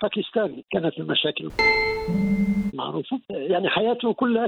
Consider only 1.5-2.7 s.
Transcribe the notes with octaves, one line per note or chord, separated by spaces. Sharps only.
A4 C7
F3 G3 G#3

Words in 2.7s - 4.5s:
معروفة يعني حياته كلها